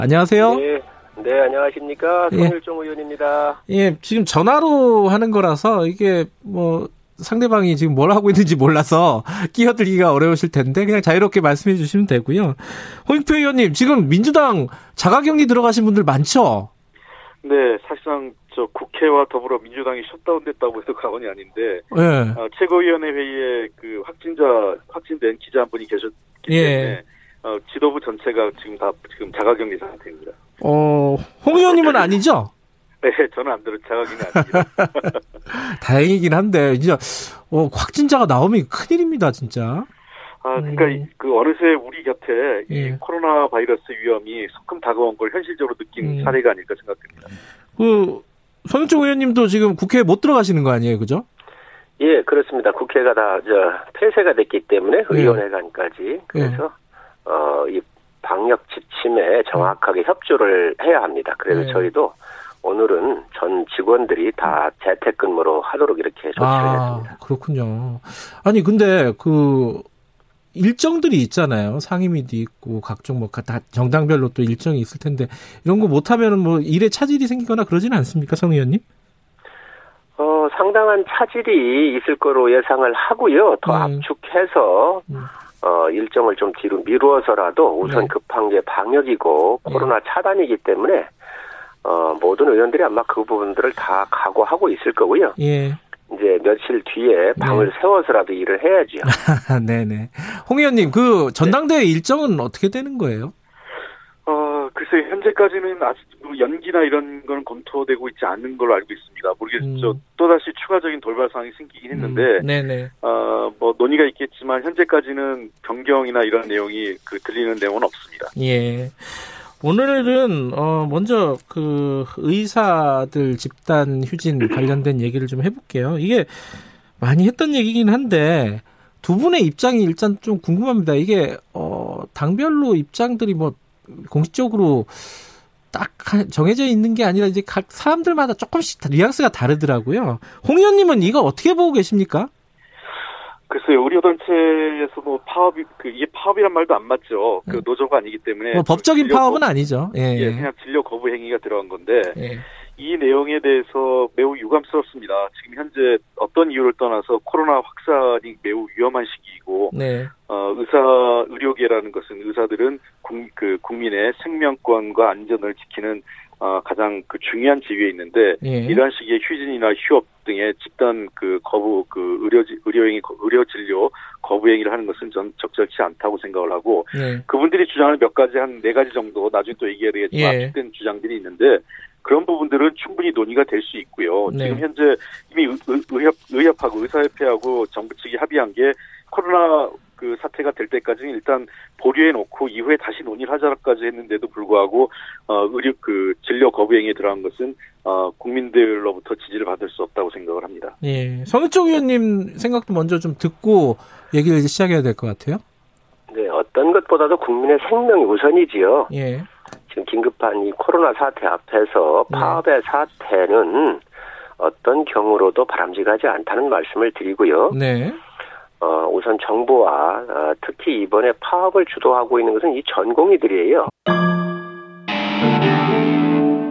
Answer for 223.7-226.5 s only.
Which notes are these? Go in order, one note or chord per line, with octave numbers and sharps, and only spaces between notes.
F3 F4 D#5 D6 G#6 F#7
G#2 D4
D3 A#3 F4 A5
E2 D#3 G4
A3 D4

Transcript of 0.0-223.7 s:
안녕하세요. 네, 네 안녕하십니까. 성일종 예. 의원입니다. 예, 지금 전화로 하는 거라서 이게 뭐 상대방이 지금 뭘 하고 있는지 몰라서 끼어들기가 어려우실 텐데 그냥 자유롭게 말씀해 주시면 되고요. 홍익표 의원님 지금 민주당 자가격리 들어가신 분들 많죠? 네, 사실상 저 국회와 더불어 민주당이 셧다운됐다고 해도 과언이 아닌데 네. 어, 최고위원회 회의에 그 확진자 확진된 기자 한 분이 계셨기 예. 때문에 어, 지도부 전체가 지금 다 지금 자가격리 상태입니다. 어, 홍 의원님은 아니죠? 네, 저는 안 들어 자가격리 아닙니다. 다행이긴 한데 진짜 어, 확진자가 나오면 큰일입니다, 진짜. 아, 그러니까 음. 그 어느새 우리 곁에 예. 이 코로나 바이러스 위험이 성큼 다가온 걸 현실적으로 느낀 음. 사례가 아닐까 생각됩니다. 그 손영정 의원님도 지금 국회에 못 들어가시는 거 아니에요, 그죠? 예, 그렇습니다. 국회가 다 저 폐쇄가 됐기 때문에 예. 의원회관까지 그래서 예. 어이 방역 지침에 정확하게 협조를 해야 합니다. 그래서 예. 저희도 오늘은 전 직원들이 다 재택근무로 하도록 이렇게 조치를 아, 했습니다. 그렇군요. 아니 근데 그 일정들이 있잖아요. 상임위도 있고 각종 뭐 다 정당별로 또 일정이 있을 텐데 이런 거 못하면은 뭐 일에 차질이 생기거나 그러지는 않습니까, 성 의원님? 어 상당한 차질이 있을 거로 예상을 하고요. 더 음. 압축해서 음. 어 일정을 좀 뒤로 미루어서라도 우선 네. 급한 게 방역이고 네. 코로나 차단이기 때문에 어, 모든 의원들이 아마 그 부분들을 다 각오하고 있을 거고요. 예. 이제 며칠 뒤에 방을 네. 세워서라도 일을 해야죠. 네네. 홍 의원님, 그 전당대회 네. 일정은 어떻게 되는 거예요? 어, 글쎄 현재까지는 아직 뭐 연기나 이런 건 검토되고 있지 않는 걸로 알고 있습니다. 모르겠죠. 음. 또다시 추가적인 돌발 사항이 생기긴 했는데, 음. 네네. 어, 뭐 논의가 있겠지만 현재까지는 변경이나 이런 내용이 그 들리는 내용은 없습니다. 예. 오늘은 어 먼저 그 의사들 집단 휴진 관련된 얘기를 좀 해볼게요. 이게 많이 했던 얘기긴 한데 두 분의 입장이 일단 좀 궁금합니다. 이게 어 당별로 입장들이 뭐 공식적으로 딱 정해져 있는 게 아니라 이제 각 사람들마다 조금씩 뉘앙스가 다르더라고요. 홍 의원님은 이거 어떻게 보고 계십니까? 글쎄요, 의료단체에서 뭐 파업이, 그, 이게 파업이란 말도 안 맞죠. 그 네. 노조가 아니기 때문에. 뭐 법적인 파업은 아니죠. 예, 예. 그냥 진료 거부 행위가 들어간 건데. 예. 이 내용에 대해서 매우 유감스럽습니다. 지금 현재 어떤 이유를 떠나서 코로나 확산이 매우 위험한 시기이고, 네. 어, 의사, 의료계라는 것은 의사들은 국, 그 국민의 생명권과 안전을 지키는 어, 가장 그 중요한 지위에 있는데 예. 이런 식의 휴진이나 휴업 등의 집단 그 거부 그 의료 의료행위 의료 진료 거부 행위를 하는 것은 전 적절치 않다고 생각을 하고 예. 그분들이 주장하는 몇 가지 한 네 가지 정도 나중에 또 얘기해야 되겠지만 예. 주장들이 있는데 그런 부분들은 충분히 논의가 될 수 있고요. 네. 지금 현재 이미 의협 의협하고 의사협회하고 정부 측이 합의한 게 코로나 그 사태가 될 때까지는 일단 보류해 놓고 이후에 다시 논의를 하자까지 했는데도 불구하고 어 의료 그 진료 거부 행위에 들어간 것은 어 국민들로부터 지지를 받을 수 없다고 생각을 합니다. 예. 성일종 의원님 생각도 먼저 좀 듣고 얘기를 시작해야 될 것 같아요. 네, 어떤 것보다도 국민의 생명이 우선이지요. 예. 지금 긴급한 이 코로나 사태 앞에서 네. 파업의 네. 사태는 어떤 경우로도 바람직하지 않다는 말씀을 드리고요. 네. 어, 우선 정부와 어, 특히 이번에 파업을 주도하고 있는 것은 이 전공의들이에요.